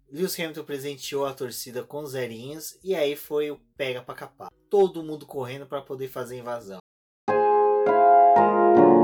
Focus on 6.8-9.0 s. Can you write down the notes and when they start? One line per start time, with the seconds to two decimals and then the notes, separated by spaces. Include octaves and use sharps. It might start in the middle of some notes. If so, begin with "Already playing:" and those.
7.28 G#4 C5 G#5
7.86 E4 F5
8.36 G#3 F4 A#4
8.75 A#2 D3 F#3